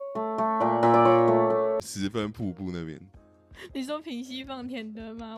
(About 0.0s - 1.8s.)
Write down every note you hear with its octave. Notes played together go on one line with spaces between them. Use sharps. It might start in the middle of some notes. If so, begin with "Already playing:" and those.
Already playing: C#5
A3
A3
A#2 D5
A#2 E5
D5
A#2 C#5
A3
A3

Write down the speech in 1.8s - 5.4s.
十分瀑布那边，你说平西放天灯吗？